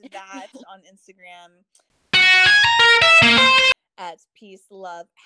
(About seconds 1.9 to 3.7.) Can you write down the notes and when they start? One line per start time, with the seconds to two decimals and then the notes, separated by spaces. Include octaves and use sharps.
2.14 F#4
2.46 G#5
2.64 A#5
2.79 A#4
3.02 E5
3.22 A#3
3.38 C5
3.58 C5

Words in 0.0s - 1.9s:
that on Instagram